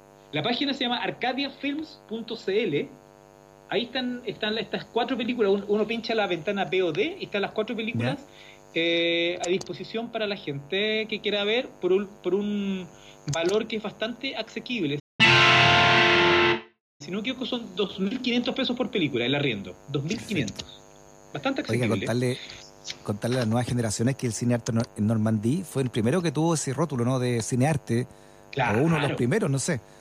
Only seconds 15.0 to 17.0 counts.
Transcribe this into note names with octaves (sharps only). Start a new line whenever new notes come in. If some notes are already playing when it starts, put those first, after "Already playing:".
A3 F4